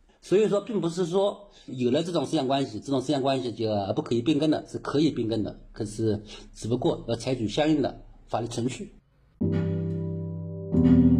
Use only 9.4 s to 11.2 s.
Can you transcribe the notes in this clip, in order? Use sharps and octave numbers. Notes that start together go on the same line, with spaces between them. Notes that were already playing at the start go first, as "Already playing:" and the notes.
G2 E3 G3
E2 B2 G3 C4